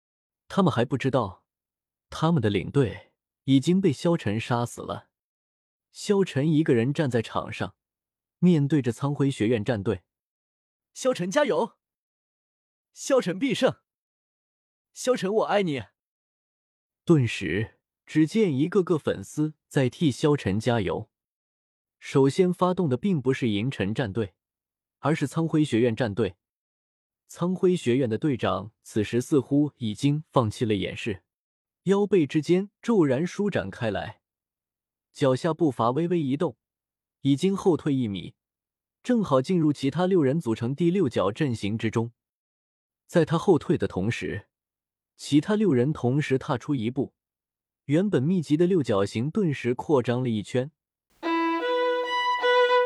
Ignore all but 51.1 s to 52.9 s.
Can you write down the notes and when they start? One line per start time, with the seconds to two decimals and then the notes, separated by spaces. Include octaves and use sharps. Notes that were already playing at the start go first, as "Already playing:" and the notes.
51.23 E4
51.62 B4
52.06 B5
52.41 B4